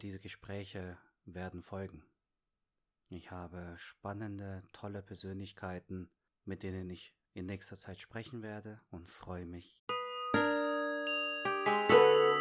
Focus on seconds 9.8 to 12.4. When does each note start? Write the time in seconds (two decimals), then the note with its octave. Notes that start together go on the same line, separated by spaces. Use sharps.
9.89 B4 D#6
10.34 D4 A#4 G#6
11.07 F7
11.45 G4
11.66 G#3 C4 B6
11.89 D3 F#4 A4 B4 D#6 E6 B6